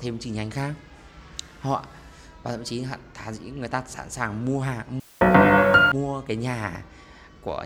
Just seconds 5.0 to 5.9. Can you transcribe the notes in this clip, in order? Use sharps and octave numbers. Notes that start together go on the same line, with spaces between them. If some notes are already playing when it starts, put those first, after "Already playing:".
B1
G1
C#5
F6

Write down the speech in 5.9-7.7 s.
mua cái nhà của